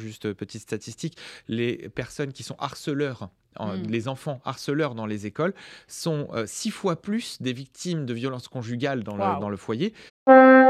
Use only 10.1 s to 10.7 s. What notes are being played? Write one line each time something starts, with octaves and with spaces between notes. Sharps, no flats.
C4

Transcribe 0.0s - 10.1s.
Juste petite statistique, les personnes qui sont harceleurs Hmm. Les enfants harceleurs dans les écoles sont euh, six fois plus des victimes de violences conjugales dans, le, dans le, foyer